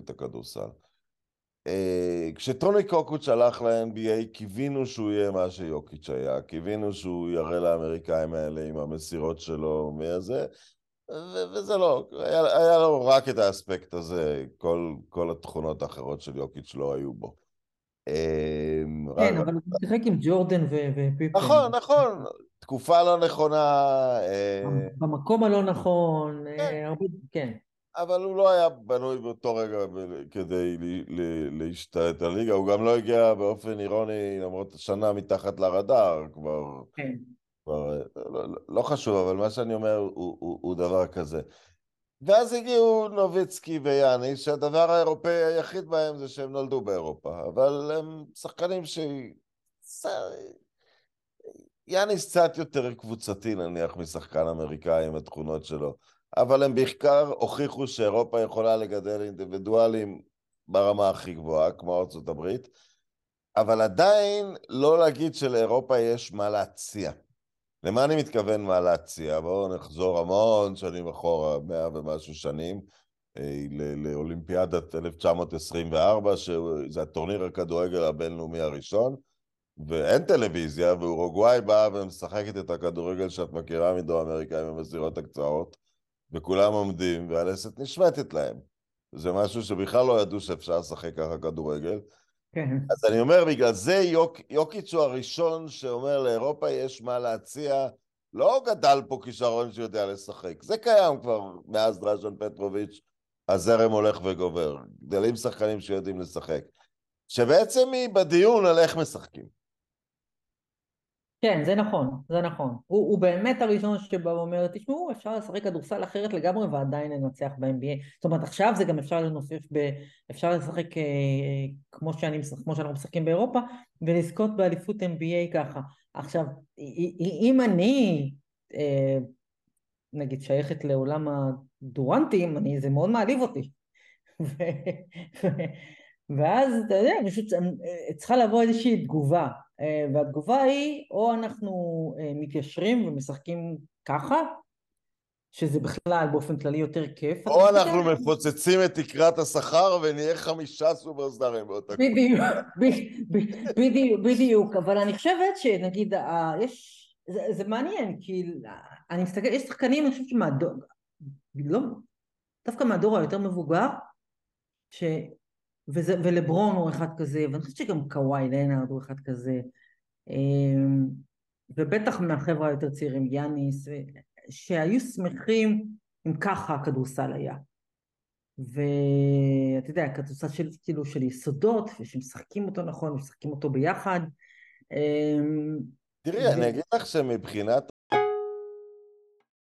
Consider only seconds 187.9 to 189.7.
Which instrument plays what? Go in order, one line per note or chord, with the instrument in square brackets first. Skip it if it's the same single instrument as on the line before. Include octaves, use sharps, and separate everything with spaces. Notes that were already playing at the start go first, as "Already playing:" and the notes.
[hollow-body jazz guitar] G#4 F#5 G#5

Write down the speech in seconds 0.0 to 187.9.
את הכדורסל. אה, כשטוני קוקוץ' הלך ל-NBA, קיווינו שהוא יהיה מה שיוקיץ' היה, קיווינו שהוא יראה לאמריקאים האלה עם המסירות שלו, מהזה, ו- וזה לא, היה, היה לו רק את האספקט הזה, כל, כל התכונות האחרות של יוקיץ' לא היו בו. אה, כן, רק- אבל הוא שיחק עם ג'ורדן ו- ופיפן. נכון, נכון, תקופה לא נכונה, אה, במקום הלא נכון, אה, כן. הרבה, כן. אבל הוא לא היה בנוי באותו רגע כדי להשתלט על הליגה, הוא גם לא הגיע באופן אירוני, למרות שנה מתחת לרדאר, כבר, כן. כבר לא, לא, לא חשוב, אבל מה שאני אומר הוא, הוא, הוא דבר כזה. ואז הגיעו נוביצקי ויאני, שהדבר האירופאי היחיד בהם זה שהם נולדו באירופה, אבל הם שחקנים ש... יאניס קצת יותר קבוצתי נניח משחקן אמריקאי עם התכונות שלו, אבל הם בעיקר הוכיחו שאירופה יכולה לגדל אינדיבידואלים ברמה הכי גבוהה, כמו ארצות הברית, אבל עדיין לא להגיד שלאירופה יש מה להציע. למה אני מתכוון מה להציע? בואו נחזור המון שנים אחורה, מאה ומשהו שנים, אה, לאולימפיאדת 1924, שזה הטורניר הכדורגל הבינלאומי הראשון, ואין טלוויזיה, ואורוגוואי באה ומשחקת את הכדורגל שאת מכירה מדרום אמריקה עם המסירות הקצרות, וכולם עומדים, והלסת נשמטת להם. זה משהו שבכלל לא ידעו שאפשר לשחק ככה כדורגל. כן. אז אני אומר, בגלל זה יוק, יוקיץ' הוא הראשון שאומר לאירופה יש מה להציע, לא גדל פה כישרון שיודע לשחק. זה קיים כבר מאז דרז'ן פטרוביץ', הזרם הולך וגובר. גדלים שחקנים שיודעים לשחק. שבעצם היא בדיון על איך משחקים. כן, זה נכון, זה נכון. הוא, הוא באמת הראשון שבא ואומר, תשמעו, אפשר לשחק כדורסל אחרת לגמרי ועדיין לנצח ב-NBA. זאת אומרת, עכשיו זה גם אפשר לנופף ב... אפשר לשחק אה, כמו, שאני, כמו שאנחנו משחקים באירופה, ולזכות באליפות NBA ככה. עכשיו, אם אני, אה, נגיד, שייכת לעולם הדורנטים, אני, זה מאוד מעליב אותי. ואז, אתה יודע, אני חושבת שצריכה לבוא איזושהי תגובה. אה, והתגובה היא, או אנחנו אה, מתיישרים ומשחקים ככה, שזה בכלל באופן כללי יותר כיף. או אנחנו מפוצצים את תקרת השכר ונהיה חמישה סופרסטארים באותה קבוצה. בדיוק, בדיוק, בדיוק, אבל אני חושבת שנגיד, יש, זה, זה מעניין, כי אני מסתכל, יש שחקנים, אני חושבת שמהדור, לא, דווקא מהדור היותר מבוגר. וזה, ולברון הוא אחד כזה, ואני חושבת שגם קוואי לנארד הוא אחד כזה, אמ, ובטח מהחבר'ה היותר צעירים, יאניס, שהיו שמחים אם ככה הכדורסל היה. ואתה יודע, כדורסל של, כאילו של יסודות, ושמשחקים אותו נכון, ומשחקים אותו ביחד. אמ, תראי, ו... אני אגיד לך שמבחינת